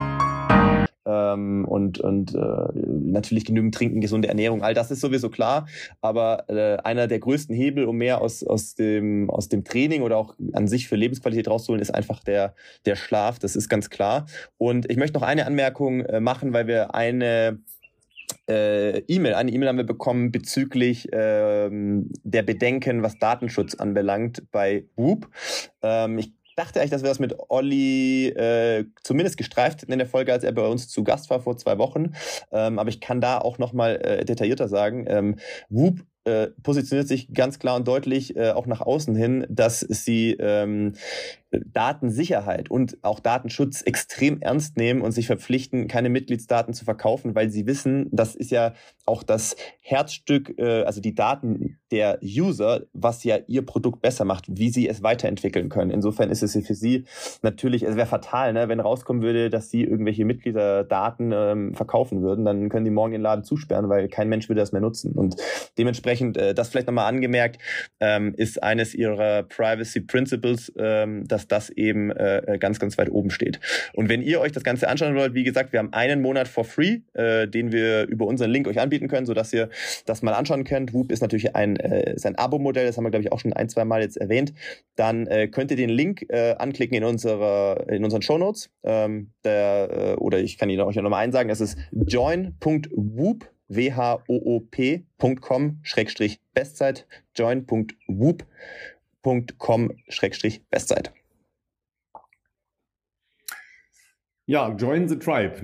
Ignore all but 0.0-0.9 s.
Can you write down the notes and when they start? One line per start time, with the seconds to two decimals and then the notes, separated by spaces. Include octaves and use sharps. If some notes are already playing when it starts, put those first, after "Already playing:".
Already playing: C#2 C#3 D#4 C6
0.20 C#6
0.49 G#1 G2 D#3 A#3 D#6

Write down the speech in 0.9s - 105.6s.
ähm, und, und äh, natürlich genügend trinken, gesunde Ernährung. All das ist sowieso klar. Aber äh, einer der größten Hebel, um mehr aus, aus, dem, aus dem Training Training oder auch an sich für Lebensqualität rauszuholen, ist einfach der, der Schlaf. Das ist ganz klar. Und ich möchte noch eine Anmerkung äh, machen, weil wir eine äh, E-Mail, eine E-Mail haben wir bekommen bezüglich ähm, der Bedenken, was Datenschutz anbelangt bei Whoop. Ähm, ich dachte eigentlich, dass wir das mit Olli äh, zumindest gestreift in der Folge, als er bei uns zu Gast war vor zwei Wochen. Ähm, aber ich kann da auch nochmal äh, detaillierter sagen. Ähm, Whoop äh, positioniert sich ganz klar und deutlich äh, auch nach außen hin, dass sie ähm, Datensicherheit und auch Datenschutz extrem ernst nehmen und sich verpflichten, keine Mitgliedsdaten zu verkaufen, weil sie wissen, das ist ja auch das Herzstück, äh, also die Daten der User, was ja ihr Produkt besser macht, wie sie es weiterentwickeln können. Insofern ist es für sie natürlich, es wäre fatal, ne, wenn rauskommen würde, dass sie irgendwelche Mitgliederdaten ähm, verkaufen würden, dann können die morgen den Laden zusperren, weil kein Mensch würde das mehr nutzen. Und dementsprechend, äh, das vielleicht nochmal angemerkt, ähm, ist eines ihrer Privacy Principles, ähm, dass das eben äh, ganz, ganz weit oben steht. Und wenn ihr euch das Ganze anschauen wollt, wie gesagt, wir haben einen Monat for free, äh, den wir über unseren Link euch anbieten können, sodass ihr das mal anschauen könnt. Whoop ist natürlich ein äh, ein Abo-Modell, das haben wir, glaube ich, auch schon ein, zwei Mal jetzt erwähnt, dann äh, könnt ihr den Link äh, anklicken in, unserer, in unseren Shownotes. Ähm, der, äh, oder ich kann Ihnen auch nochmal einsagen, das ist join.whoop whoop.com Schrägstrich Bestzeit join.whoop.com Schrägstrich Bestzeit. Ja, join the tribe.